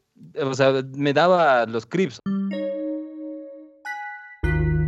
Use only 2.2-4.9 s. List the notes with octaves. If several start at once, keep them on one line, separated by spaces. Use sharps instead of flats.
G3
D#4 C#5
G#5 F#6 B6
G#1 D#2 D#3 F4 F#6 B6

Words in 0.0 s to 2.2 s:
O sea, me daba los creeps.